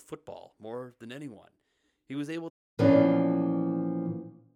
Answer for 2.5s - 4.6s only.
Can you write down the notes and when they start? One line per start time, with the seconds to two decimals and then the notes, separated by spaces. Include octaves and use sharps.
2.79 A#2 E3 F3 B3 C#4 D4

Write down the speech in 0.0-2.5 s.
football more than anyone. He was able